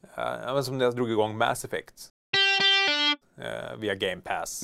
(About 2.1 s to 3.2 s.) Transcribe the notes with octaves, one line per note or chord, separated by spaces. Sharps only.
G4
G4
D4